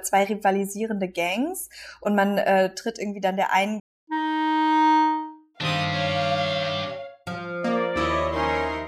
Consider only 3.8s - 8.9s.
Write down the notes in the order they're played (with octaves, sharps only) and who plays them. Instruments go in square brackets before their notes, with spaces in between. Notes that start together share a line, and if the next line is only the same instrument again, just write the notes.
[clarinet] D#4
[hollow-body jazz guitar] G2 D#3 [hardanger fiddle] C4 D#6 [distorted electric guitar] D4 G4 [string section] F5
[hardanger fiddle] C#5
[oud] F3
[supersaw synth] A#3 [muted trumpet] D5
[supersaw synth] D#2 E4 [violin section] C#5 D#5
[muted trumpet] C#4 [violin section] D#4 A#4 C6